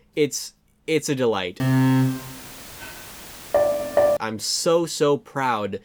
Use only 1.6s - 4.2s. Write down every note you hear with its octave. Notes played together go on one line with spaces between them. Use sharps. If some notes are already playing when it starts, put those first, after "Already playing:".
Already playing: C3
D5
D5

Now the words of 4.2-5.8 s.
I'm so so proud.